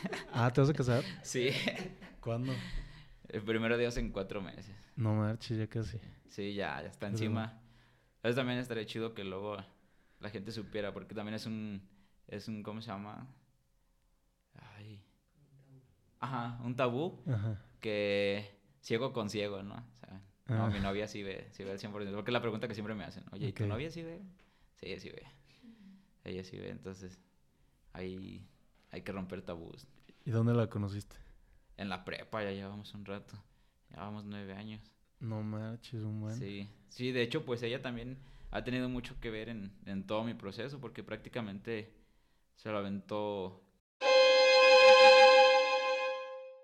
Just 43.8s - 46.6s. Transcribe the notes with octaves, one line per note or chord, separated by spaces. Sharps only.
C5 G#5